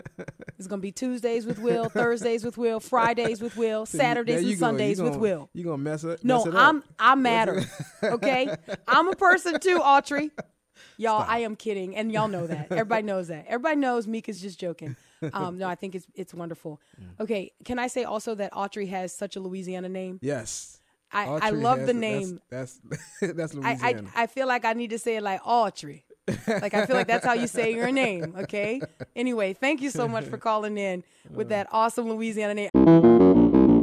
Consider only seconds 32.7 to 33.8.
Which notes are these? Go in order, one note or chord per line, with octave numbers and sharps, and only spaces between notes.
C2
E3
A#2
F#2
A#1
C2
A#1